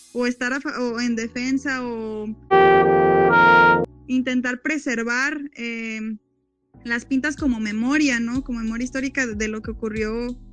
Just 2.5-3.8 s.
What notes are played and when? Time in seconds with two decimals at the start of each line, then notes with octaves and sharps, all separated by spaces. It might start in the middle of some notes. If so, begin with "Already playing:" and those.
Already playing: F2 D#3 A#3 G4
2.82 G4
3.28 A#4